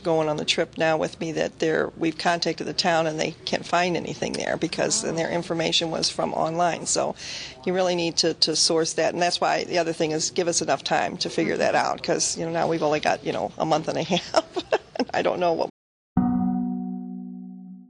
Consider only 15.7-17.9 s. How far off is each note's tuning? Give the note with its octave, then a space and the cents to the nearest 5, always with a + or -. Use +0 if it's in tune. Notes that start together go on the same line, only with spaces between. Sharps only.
F#3 +20 B3 -10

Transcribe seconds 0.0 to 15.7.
are going on the trip now with me that they're we've contacted the town and they can't find anything there because and their information was from online. So you really need to, to source that, and that's why the other thing is give us enough time to figure that out because you know now we've only got you know a month and a half. I don't know what